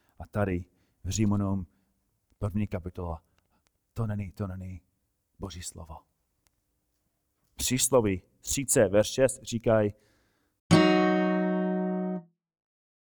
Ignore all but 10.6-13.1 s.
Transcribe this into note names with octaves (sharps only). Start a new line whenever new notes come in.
F#3 D#4 F#4